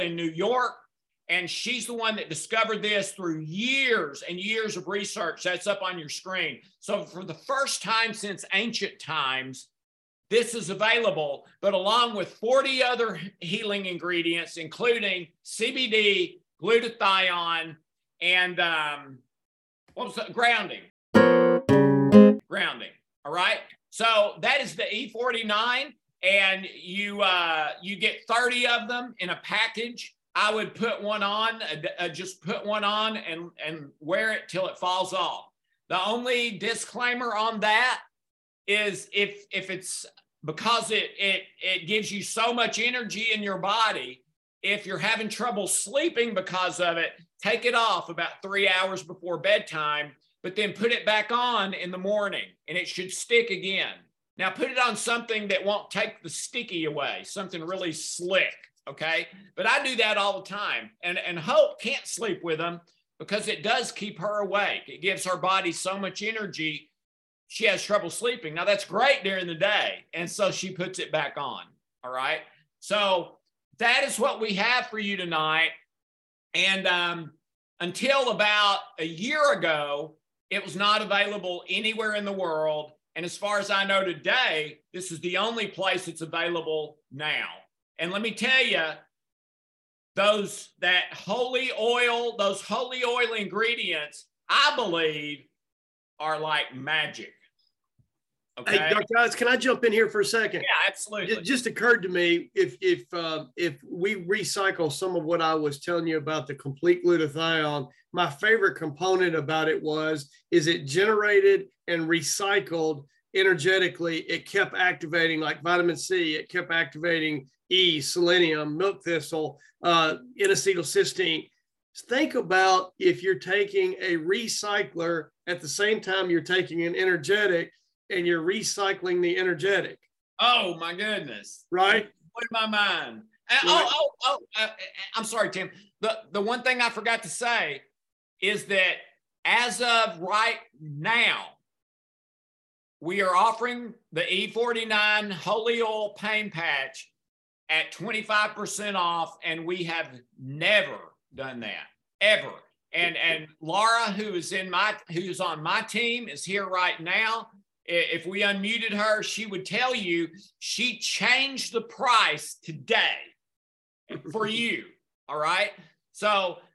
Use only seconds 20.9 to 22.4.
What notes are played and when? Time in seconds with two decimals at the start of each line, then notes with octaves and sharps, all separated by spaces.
21.14 F3 B3 A#4 C5 C#5
21.69 C#3 G3
22.12 G#3 C4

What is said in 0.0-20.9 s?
in New York. And she's the one that discovered this through years and years of research. That's up on your screen. So, for the first time since ancient times, this is available, but along with 40 other healing ingredients, including CBD, glutathione, and um, what was that? Grounding,